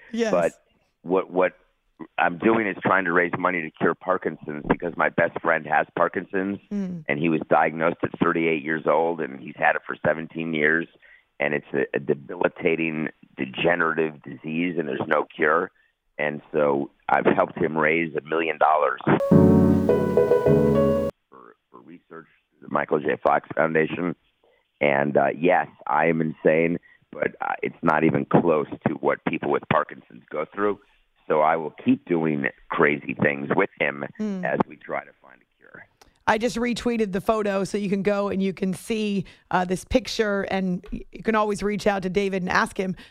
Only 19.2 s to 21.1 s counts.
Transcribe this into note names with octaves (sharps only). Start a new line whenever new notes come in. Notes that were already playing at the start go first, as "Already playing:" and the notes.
Already playing: C#5
F#2 D3 F#3 A3
B4
B4
B4
E2 D3 A3 B4
C#5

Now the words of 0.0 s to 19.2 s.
Yes. But what what I'm doing is trying to raise money to cure Parkinson's because my best friend has Parkinson's, Mm. and he was diagnosed at 38 years old, and he's had it for 17 years, and it's a, a debilitating degenerative disease, and there's no cure. And so I've helped him raise a million dollars